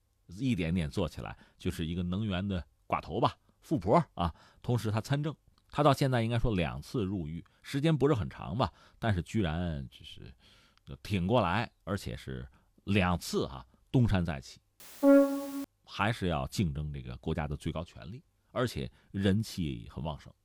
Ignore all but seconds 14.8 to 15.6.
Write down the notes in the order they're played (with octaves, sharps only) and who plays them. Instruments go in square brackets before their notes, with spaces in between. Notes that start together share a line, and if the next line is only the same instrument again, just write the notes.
[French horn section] C#4